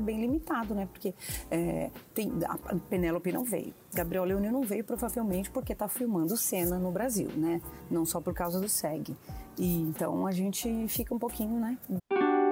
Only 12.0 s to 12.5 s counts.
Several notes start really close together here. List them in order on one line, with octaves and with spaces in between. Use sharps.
G4 F#4 D4